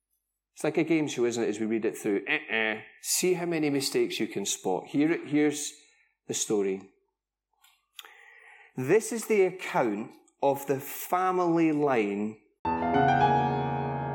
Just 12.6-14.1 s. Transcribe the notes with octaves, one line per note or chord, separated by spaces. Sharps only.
E2 A5
F5
C#3 F#5
G5
A#3 G#5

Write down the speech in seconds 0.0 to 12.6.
It's like a game show, isn't it, as we read it through? Uh-uh. See how many mistakes you can spot. Here, here's the story. This is the account of the family line